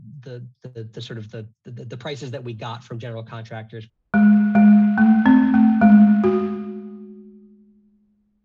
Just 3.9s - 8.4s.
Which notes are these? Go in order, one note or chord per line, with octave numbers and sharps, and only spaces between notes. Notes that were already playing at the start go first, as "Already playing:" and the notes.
G#3
G#3
A3
C4
A3
G#3
F#4